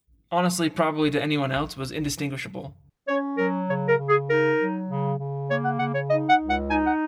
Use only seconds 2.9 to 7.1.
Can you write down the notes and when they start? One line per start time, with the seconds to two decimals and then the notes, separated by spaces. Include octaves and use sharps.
3.08 C#4 C#5
3.38 F#3 A#4
3.68 C#3 C#5
3.88 A#4
3.98 C#3
4.09 G#4
4.28 D#4 A#4
4.59 F#3
4.89 C#3
5.19 C#3
5.50 A#3 C#5
5.64 F#5
5.80 C#3 F#5
5.95 C#5
6.10 D#4 D#5
6.30 F#5
6.41 C#2
6.50 F#5
6.70 D#4 G#5
6.85 F#5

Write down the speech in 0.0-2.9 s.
honestly probably to anyone else was indistinguishable